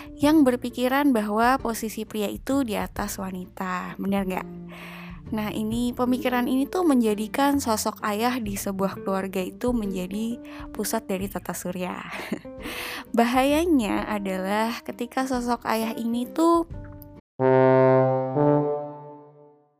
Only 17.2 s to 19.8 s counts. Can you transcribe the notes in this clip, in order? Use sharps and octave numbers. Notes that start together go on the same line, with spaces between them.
C3
D3